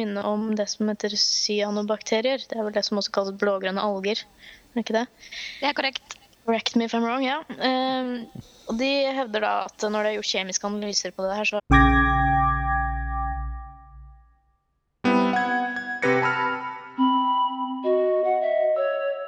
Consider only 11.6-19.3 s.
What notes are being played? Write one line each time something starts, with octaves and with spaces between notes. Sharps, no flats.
A#1 C#3 G5 D6 G#6 A#6
G3 B3 C4 E4
F#5 G#6
G#6
C3 C4 G4 B4 A#6 C#7
A5 B5 E6 F6
C4 B5
F#4 D#5
F#5
E5
C#5 E6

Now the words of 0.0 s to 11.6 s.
minne om det som heter cyanobakterier. Det er vel det som også kalles blågrønne alger. Er ikke det? Det er korrekt. Correct me if I'm wrong, ja. Ehm, og de hevder da at når det er gjort kjemiske analyser på det her, så